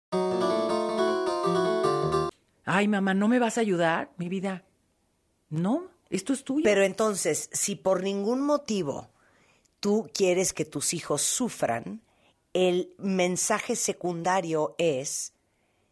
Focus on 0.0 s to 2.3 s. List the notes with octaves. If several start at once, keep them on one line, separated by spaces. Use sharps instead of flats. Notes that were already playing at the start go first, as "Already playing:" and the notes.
F#3 D#4
A#2
D4 E4
A3
A3 D#4 F4
A3
E4 F#4
C4
C4 D#4 F4
F3 G4
E4 F#4
A3
D3 F4 G4
D#2
F4 G4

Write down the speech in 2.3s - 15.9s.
Ay, mamá, ¿no me vas a ayudar, mi vida? No, esto es tuyo. Pero entonces, si por ningún motivo tú quieres que tus hijos sufran, el mensaje secundario es